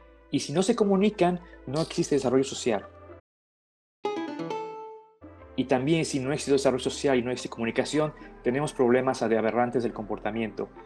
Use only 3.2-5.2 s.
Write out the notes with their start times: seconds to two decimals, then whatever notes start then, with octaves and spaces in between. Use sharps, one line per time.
4.05 G#4
4.16 E4
4.28 D4
4.39 E3
4.50 A4